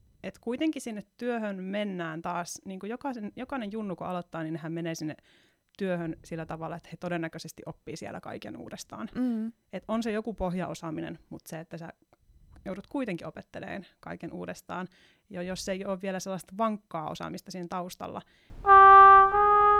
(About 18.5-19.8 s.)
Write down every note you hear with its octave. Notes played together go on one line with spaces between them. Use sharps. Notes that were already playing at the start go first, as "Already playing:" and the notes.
G4
G#4